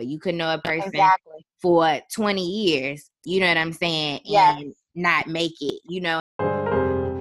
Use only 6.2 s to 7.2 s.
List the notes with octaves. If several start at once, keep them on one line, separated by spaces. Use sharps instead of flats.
G2 D3 G#3 G#4 C5
A#4
F2 C3 G3 G#4 C5
C3